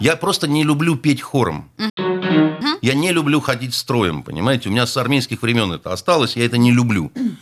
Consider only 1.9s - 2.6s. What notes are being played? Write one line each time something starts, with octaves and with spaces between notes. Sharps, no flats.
F#3
F#3
D#3